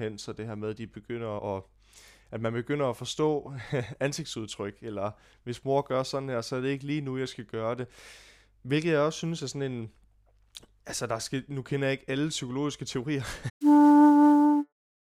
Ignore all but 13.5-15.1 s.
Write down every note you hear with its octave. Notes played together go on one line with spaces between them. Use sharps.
D4